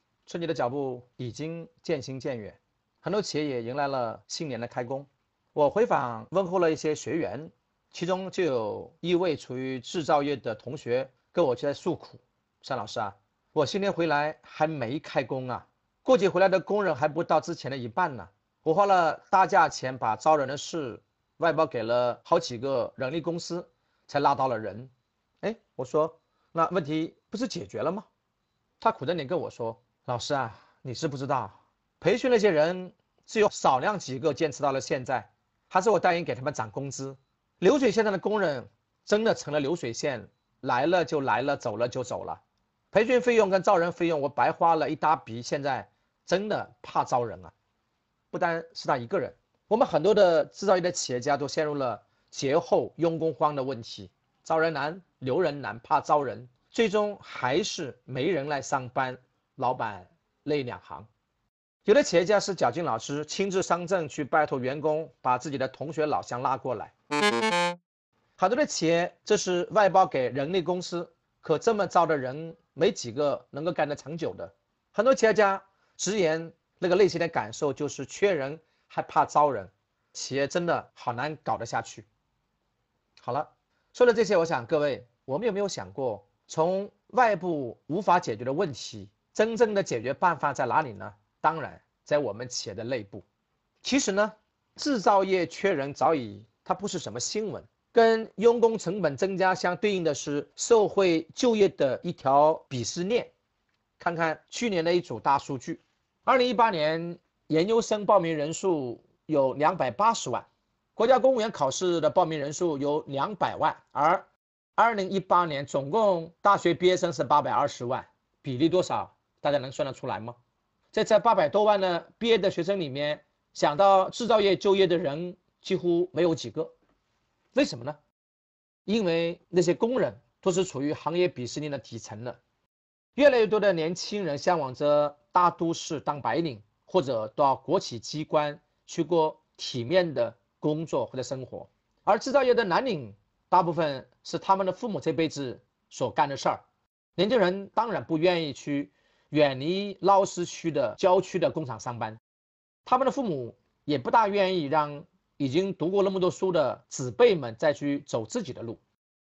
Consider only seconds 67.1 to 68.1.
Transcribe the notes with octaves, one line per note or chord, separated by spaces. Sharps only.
D3
G#3
A#2
A3
F3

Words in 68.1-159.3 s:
很多的企业这是外包给人力公司，可这么招的人没几个能够干得长久的。很多企业家直言。那个内心的感受就是缺人还怕招人，企业真的好难搞得下去。好了，说了这些，我想各位，我们有没有想过，从外部无法解决的问题，真正的解决办法在哪里呢？当然，在我们企业的内部。其实呢，制造业缺人早已它不是什么新闻，跟用工成本增加相对应的是社会就业的一条鄙视链。看看去年的一组大数据。二零一八年研究生报名人数有两百八十万，国家公务员考试的报名人数有两百万，而二零一八年总共大学毕业生是八百二十万，比例多少？大家能算得出来吗？在这八百多万的毕业的学生里面，想到制造业就业的人几乎没有几个，为什么呢？因为那些工人都是处于行业鄙视链的底层的，越来越多的年轻人向往着。大都市当白领，或者到国企机关去过体面的工作或者生活，而制造业的蓝领大部分是他们的父母这辈子所干的事儿。年轻人当然不愿意去远离闹市区的郊区的工厂上班，他们的父母也不大愿意让已经读过那么多书的子辈们再去走自己的路。